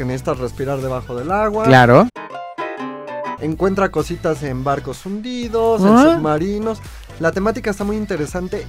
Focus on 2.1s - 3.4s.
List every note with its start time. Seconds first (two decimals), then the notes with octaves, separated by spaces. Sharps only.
2.16 E3 G#3 D#4 A4 A#4
2.30 C5 C#5 F5
2.58 E4 F4 G4 A4 B4 D#5
2.77 D3 C4 G#4
3.07 B2 C5 D5 A5
3.24 F#3 G#3 B3 E4 G4 G#4